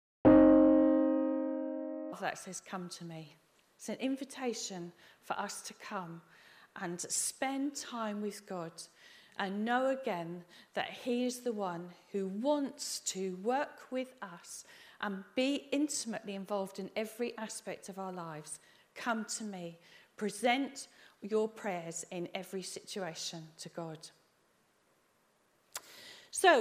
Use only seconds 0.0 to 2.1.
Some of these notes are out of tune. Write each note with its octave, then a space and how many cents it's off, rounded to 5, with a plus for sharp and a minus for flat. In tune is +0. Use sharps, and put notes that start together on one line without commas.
C4 +25 D#4 +0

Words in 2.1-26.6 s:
of that says, Come to me. It's an invitation for us to come and spend time with God and know again that He is the one who wants to work with us and be intimately involved in every aspect of our lives. Come to me. Present your prayers in every situation to God. So,